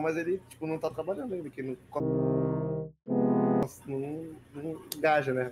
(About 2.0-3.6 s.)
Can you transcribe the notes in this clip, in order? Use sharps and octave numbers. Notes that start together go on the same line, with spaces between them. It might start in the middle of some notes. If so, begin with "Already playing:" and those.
Already playing: C2 C3 D#3
C3 F3 G#3 B3